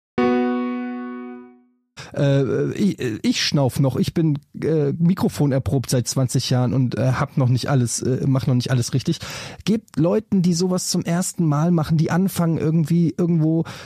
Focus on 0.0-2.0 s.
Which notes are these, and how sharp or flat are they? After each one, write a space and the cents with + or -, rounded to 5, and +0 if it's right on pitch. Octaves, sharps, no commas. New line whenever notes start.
B3 +0 F#4 +0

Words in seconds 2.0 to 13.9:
äh, ich, ich schnauf noch, ich bin äh, Mikrofon erprobt seit 20 Jahren und äh, hab noch nicht alles äh, mach noch nicht alles richtig. Gebt Leuten, die sowas zum ersten Mal machen, die anfangen irgendwie irgendwo